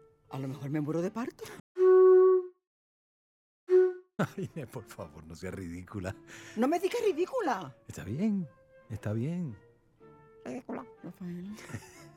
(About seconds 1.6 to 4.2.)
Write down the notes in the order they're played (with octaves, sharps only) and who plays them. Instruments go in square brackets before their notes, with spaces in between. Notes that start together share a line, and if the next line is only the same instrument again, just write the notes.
[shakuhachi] F#4
F#4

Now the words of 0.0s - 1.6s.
a lo mejor me muero de parto.